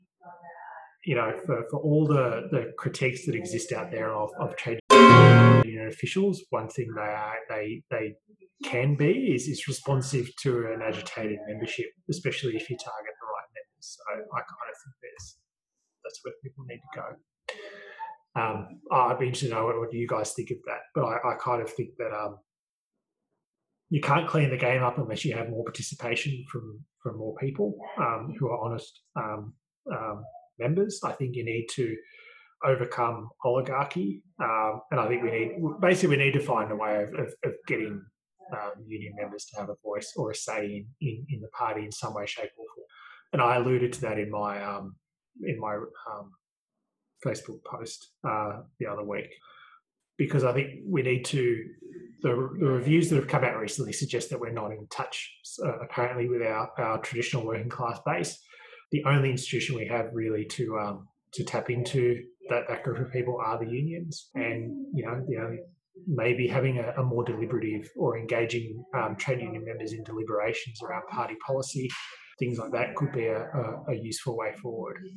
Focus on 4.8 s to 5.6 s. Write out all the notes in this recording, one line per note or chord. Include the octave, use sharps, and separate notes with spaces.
A#3 C#4 G4 G#4 C5
A#2 D#3 F#3 F#4